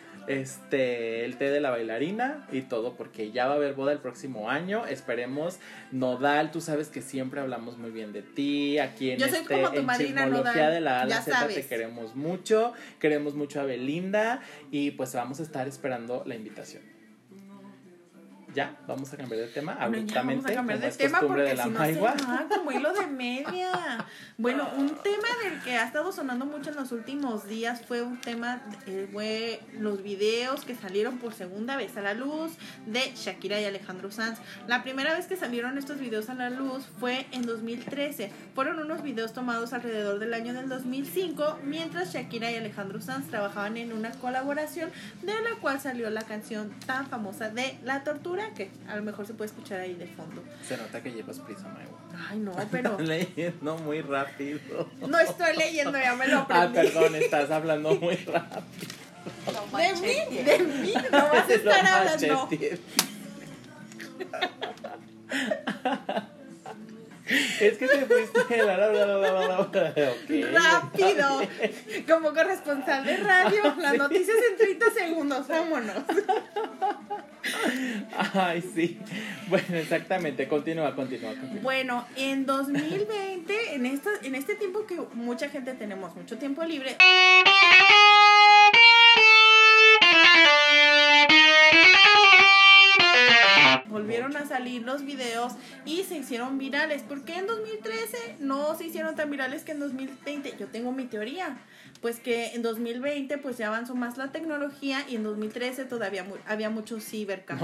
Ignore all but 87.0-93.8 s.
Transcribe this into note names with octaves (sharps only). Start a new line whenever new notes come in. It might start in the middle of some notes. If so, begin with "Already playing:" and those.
Already playing: F#4
G4
F4
F#4
G4
G#4
A#4
A4
F4
E4
F4
E4
D4
D#4
E4
F#4
G4
G#4
G#4
G4
F#4
G4
F4
B3
A#3
G3
D3
C3